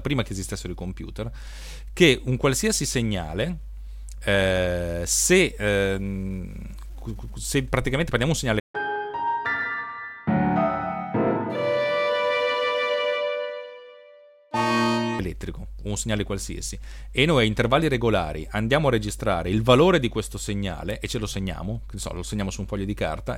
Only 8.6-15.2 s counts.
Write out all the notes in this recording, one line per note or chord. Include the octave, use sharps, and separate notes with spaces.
G#4 G#5 G6
A#5
D6 F6 A6 B6
D2 F#3
E5 F#5 G5 D#6
C3 D#3 F3 G#3 A#3 E4
B4 D5
A#2 D#4 A5 C#6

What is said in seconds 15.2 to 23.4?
elettrico un segnale qualsiasi e noi a intervalli regolari andiamo a registrare il valore di questo segnale e ce lo segniamo, so, lo segniamo su un foglio di carta